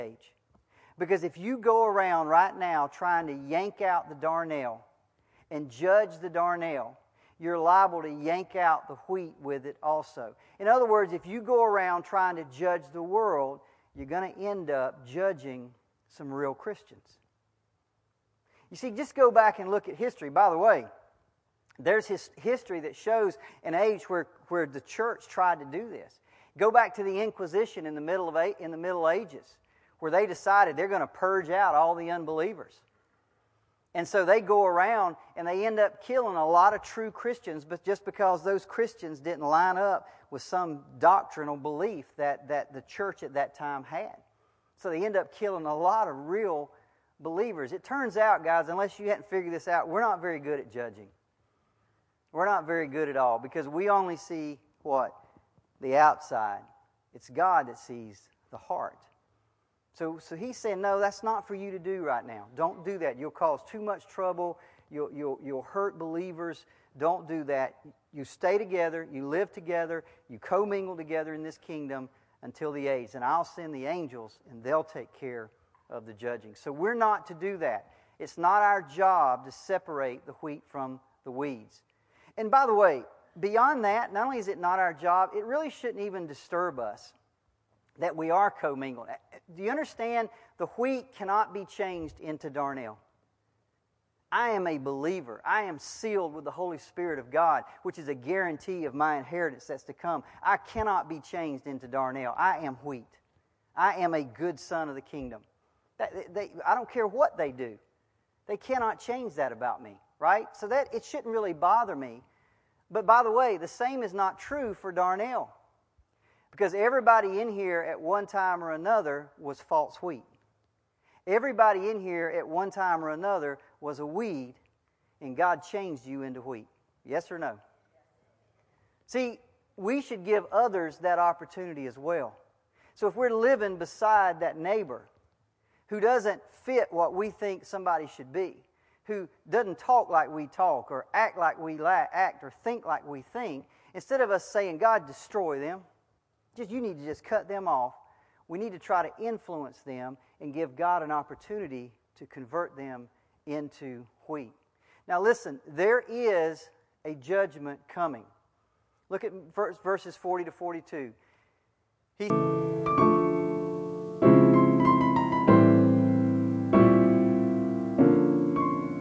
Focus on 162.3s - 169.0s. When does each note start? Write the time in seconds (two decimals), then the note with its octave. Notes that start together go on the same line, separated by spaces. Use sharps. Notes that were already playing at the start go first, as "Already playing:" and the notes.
Already playing: C#3 E3 A3 D6
162.86 D6
162.98 D3 F3 A3 C#6
164.22 C#3 F3 G#3 C4 E4 C#6
164.54 C6
164.80 B5
164.85 C6
165.01 B5
165.16 A#5
165.32 B5
165.48 A2 E3 G3 C4 C6
166.73 A#2 G3 C4 E4 C#6
167.98 D3 F3 A#3 C#4
168.56 C#6
168.60 C6